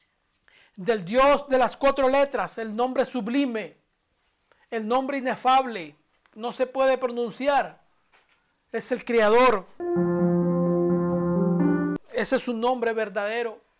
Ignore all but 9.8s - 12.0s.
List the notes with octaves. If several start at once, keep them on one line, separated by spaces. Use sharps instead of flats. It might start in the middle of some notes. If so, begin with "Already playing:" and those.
Already playing: F4
F3
F3
C4
F4
F3
F3
G3
D4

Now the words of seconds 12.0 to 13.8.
ese es su nombre verdadero,